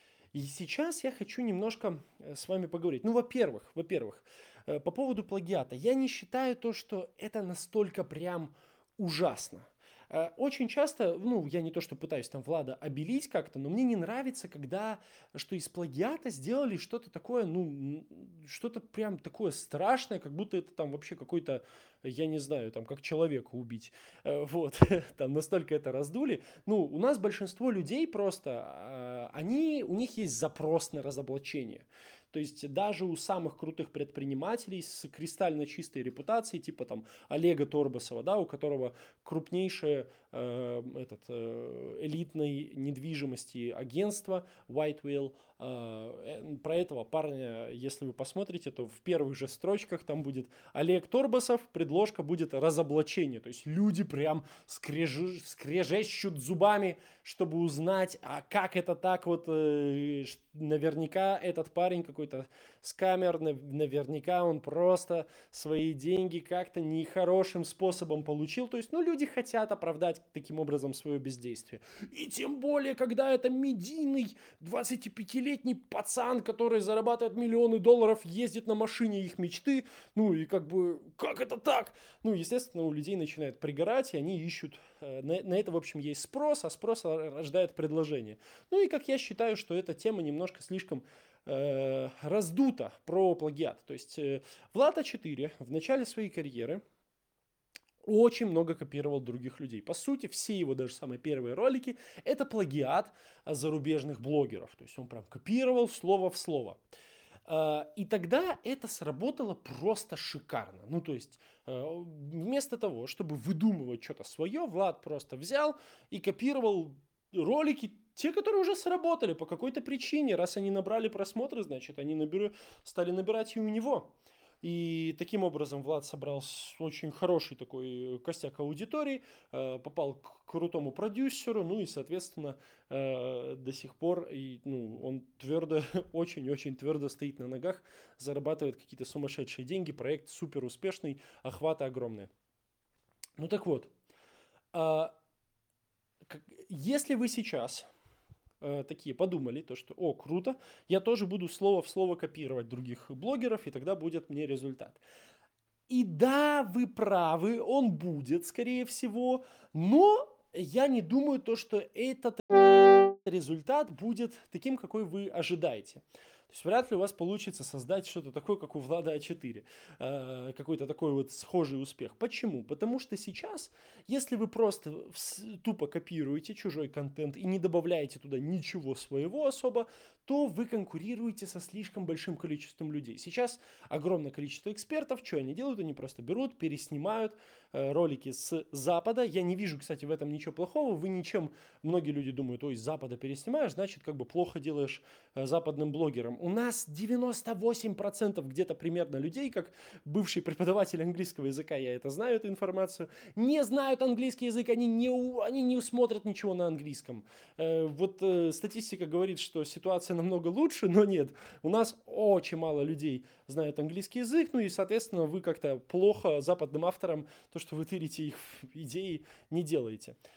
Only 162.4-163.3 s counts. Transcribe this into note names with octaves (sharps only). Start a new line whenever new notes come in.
G3 B3 G4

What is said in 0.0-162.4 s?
И сейчас я хочу немножко э, с вами поговорить. Ну, во-первых, во-первых, Э, по поводу плагиата. Я не считаю то, что это настолько прям ужасно. Э, очень часто, ну, я не то, что пытаюсь там Влада обелить как-то, но мне не нравится, когда, что из плагиата сделали что-то такое, ну, что-то прям такое страшное, как будто это там вообще какой-то, я не знаю, там, как человека убить. Э, вот, там настолько это раздули. Ну, у нас большинство людей просто, они, у них есть запрос на разоблачение. То есть даже у самых крутых предпринимателей с кристально чистой репутацией, типа там Олега Торбасова, да, у которого крупнейшее э, этот, э, элитной недвижимости агентство White Whale, э, про этого парня, если вы посмотрите, то в первых же строчках там будет Олег Торбасов, предложка будет разоблачение. То есть люди прям скреж... скрежещут зубами, чтобы узнать, а как это так вот, э, наверняка этот парень какой-то скамер, наверняка он просто свои деньги как-то нехорошим способом получил. То есть, ну, люди хотят оправдать таким образом свое бездействие. И тем более, когда это медийный 25-летний пацан, который зарабатывает миллионы долларов, ездит на машине их мечты, ну и как бы, как это так? Ну, естественно, у людей начинает пригорать, и они ищут, э, на, на это, в общем, есть спрос, а спрос рождает предложение. Ну и как я считаю, что эта тема немножко слишком э, раздута про плагиат. То есть э, Влад А4 в начале своей карьеры очень много копировал других людей. По сути, все его даже самые первые ролики– это плагиат зарубежных блогеров. То есть он прям копировал слово в слово. Э, и тогда это сработало просто шикарно. Ну, то есть, э, вместо того, чтобы выдумывать что-то свое, Влад просто взял и копировал ролики, те, которые уже сработали по какой-то причине. Раз они набрали просмотры, значит, они наберу, стали набирать и у него. И таким образом Влад собрал очень хороший такой костяк аудитории, э, попал к крутому продюсеру, ну и, соответственно, э, до сих пор и, ну, он твердо, очень-очень твердо стоит на ногах, зарабатывает какие-то сумасшедшие деньги, проект супер успешный, охваты огромные. Ну так вот, а, если вы сейчас э, такие подумали, то что, о, круто, я тоже буду слово в слово копировать других блогеров, и тогда будет мне результат. И да, вы правы, он будет, скорее всего, но я не думаю то, что этот